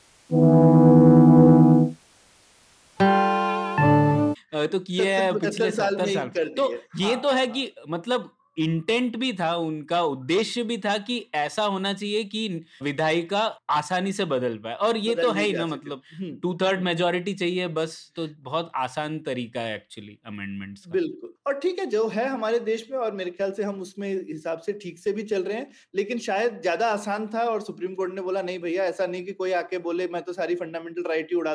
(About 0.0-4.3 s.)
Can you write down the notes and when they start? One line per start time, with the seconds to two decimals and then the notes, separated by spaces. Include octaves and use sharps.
0.32 D#3 E3 B3
3.00 G3 F4 A4
3.78 A2 D3 D4 A4 A5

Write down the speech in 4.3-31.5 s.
तो किए हैं पिछले सत्तर साल, साल। तो ये हाँ, तो है हाँ। कि मतलब इंटेंट भी था उनका उद्देश्य भी था कि ऐसा होना चाहिए कि विधायिका आसानी से बदल पाए। और ये तो है ही ना मतलब टू थर्ड मेजोरिटी चाहिए बस तो बहुत आसान तरीका है एक्चुअली अमेंडमेंट्स बिल्कुल। और ठीक है जो है हमारे देश में और मेरे ख्याल से हम उसमें हिसाब से ठीक से भी चल रहे हैं लेकिन शायद ज़्यादा आसान था और सुप्रीम कोर्ट ने बोला नहीं भैया ऐसा नहीं कि कोई आके बोले मैं तो सारी फंडामेंटल राइट ही उड़ा